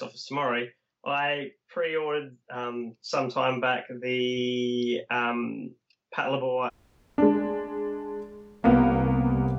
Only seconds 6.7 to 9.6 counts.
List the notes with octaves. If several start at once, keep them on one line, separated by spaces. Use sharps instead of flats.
G#3 D4
C2 A#3 B3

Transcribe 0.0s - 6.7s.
office tomorrow. I pre-ordered um, some time back the um, Patlabor